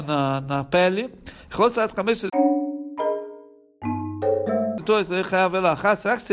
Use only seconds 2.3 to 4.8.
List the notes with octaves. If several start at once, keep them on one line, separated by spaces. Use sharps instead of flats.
C#4 D4 C#5 F#5 A#5
G#4 A#4 D#5 A#5 B5
G2 B3 D#4
G#4 A4 C5 C#5 G5
G#3 A3 A#4 C5 E5 E6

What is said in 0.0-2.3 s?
na, na pele.